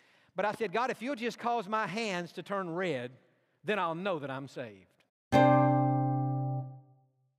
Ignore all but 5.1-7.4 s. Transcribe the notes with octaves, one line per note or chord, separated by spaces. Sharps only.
C3 D4 C5